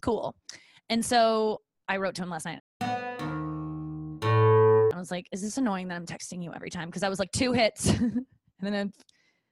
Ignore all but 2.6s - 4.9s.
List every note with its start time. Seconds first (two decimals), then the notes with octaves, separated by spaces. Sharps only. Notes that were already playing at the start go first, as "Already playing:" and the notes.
2.81 B3
3.19 D#2
4.22 A2